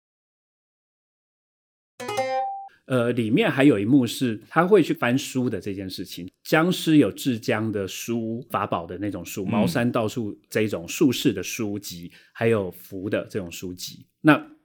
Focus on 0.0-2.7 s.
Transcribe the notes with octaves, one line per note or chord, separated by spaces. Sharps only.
B3
G#4
C4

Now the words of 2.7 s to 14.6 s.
呃里面还有一幕是他会去翻书的这件事情，僵尸有制僵的书、法宝的那种书、茅山道术这种术士的书籍，还有符的这种书籍，那